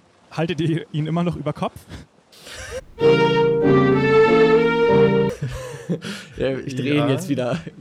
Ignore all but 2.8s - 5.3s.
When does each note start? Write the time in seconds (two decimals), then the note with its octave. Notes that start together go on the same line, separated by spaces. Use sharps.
3.00 C#3 E3 G3 C#4 G4 A#4
3.62 F2 C#3 G3 A#3 D4 G4
3.94 A4
4.26 E3 A#3 C#4 F4
4.57 A#4
4.88 E2 C#3 G3